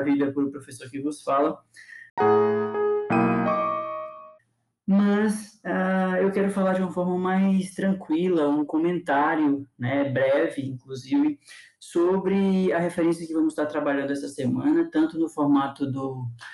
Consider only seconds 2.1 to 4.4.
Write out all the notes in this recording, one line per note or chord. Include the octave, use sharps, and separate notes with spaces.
A2 G#4 F#5 A#5
G#4
B1 A#3 E4 G5 D#7
D#5 C#6 D6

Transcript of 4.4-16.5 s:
mas uh, eu quero falar de uma forma mais tranquila, um comentário, né, breve, inclusive, sobre a referência que vamos estar trabalhando essa semana, tanto no formato do,